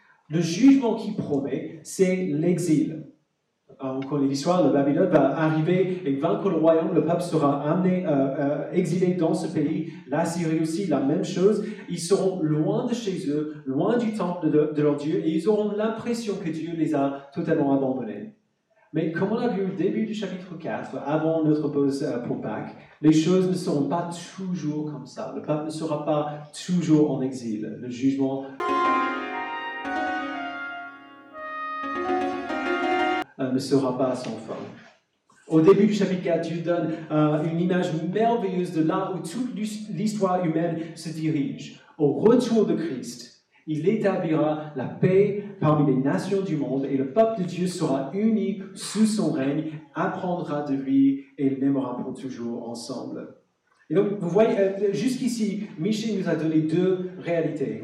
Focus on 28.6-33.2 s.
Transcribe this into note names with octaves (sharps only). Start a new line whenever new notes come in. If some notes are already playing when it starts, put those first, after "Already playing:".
Already playing: F4 F#4 G#4 A#4 C6
C#4
C4 D#4
A#5
C#4 F#5
D#4
C#4
F5
D#5
C#4
C#4 F4
F#4
C#4 F4
C#4
C#4 F5
C4 D#4
C#4 F4
D#4 F#4
F4
D#4 F#4